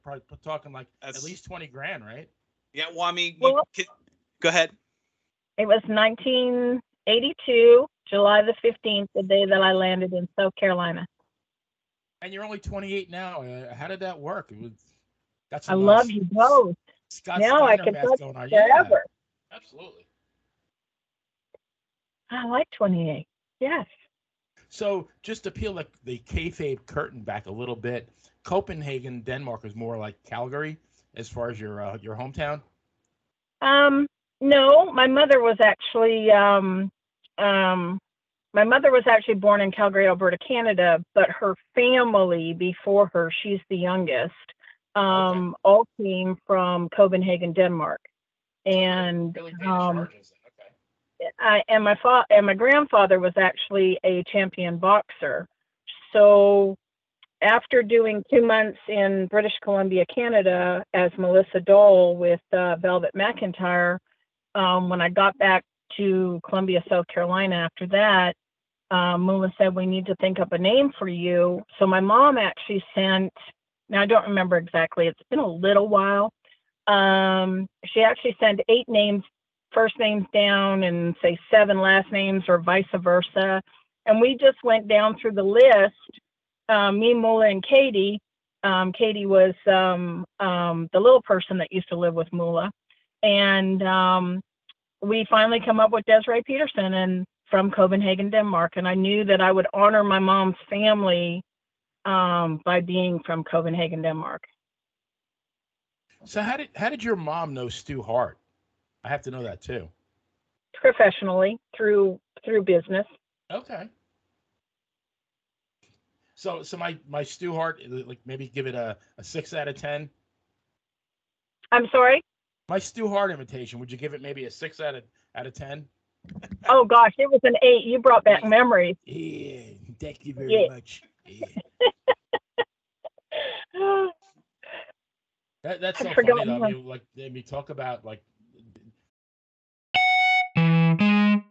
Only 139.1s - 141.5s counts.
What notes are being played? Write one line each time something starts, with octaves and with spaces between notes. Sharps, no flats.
F#5
E3
G#3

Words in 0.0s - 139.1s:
Probably talking like That's- at least twenty grand, right? Yeah, well, I mean, you Well- can, go ahead. It was 1982, July the 15th, the day that I landed in South Carolina. And you're only 28 now. Uh, how did that work? It was, that's I love you both. Scott now I can math touch going on. Yeah, forever. absolutely. I like 28. Yes. So just to peel the, the kayfabe curtain back a little bit, Copenhagen, Denmark is more like Calgary as far as your uh, your hometown. Um, no, my mother was actually um, um, my mother was actually born in Calgary, Alberta, Canada, but her family before her, she's the youngest, um, all came from Copenhagen, Denmark. And um. Okay. I, and my fa- and my grandfather was actually a champion boxer. So after doing two months in British Columbia, Canada, as Melissa Dole with uh, Velvet McIntyre, um, when I got back to Columbia, South Carolina after that, um, Moolah said, We need to think up a name for you. So my mom actually sent, now I don't remember exactly, it's been a little while. Um, she actually sent eight names first names down and say seven last names or vice versa. And we just went down through the list, um, me, Moolah, and Katie. Um, Katie was um, um, the little person that used to live with Moolah. And um, we finally come up with Desiree Peterson and from Copenhagen, Denmark. And I knew that I would honor my mom's family um, by being from Copenhagen, Denmark. So how did how did your mom know Stu Hart? I have to know that too. Professionally through through business. Okay. So so my my Stu Hart like maybe give it a, a six out of ten. I'm sorry. My Stu Hart invitation, would you give it maybe a six out of out of ten? Oh gosh, it was an eight. You brought back memories. Yeah, thank you very Yeah. much. Yeah. That, that's I so funny. Though. I mean, like, I mean, talk about like